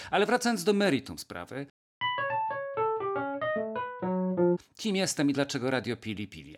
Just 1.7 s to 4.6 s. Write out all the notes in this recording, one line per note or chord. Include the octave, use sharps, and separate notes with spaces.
B5
C#5
A5
C#5
A4
G4
C#4
D#5
A3
B4
F#3
F3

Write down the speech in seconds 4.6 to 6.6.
kim jestem i dlaczego radio Pili Pili.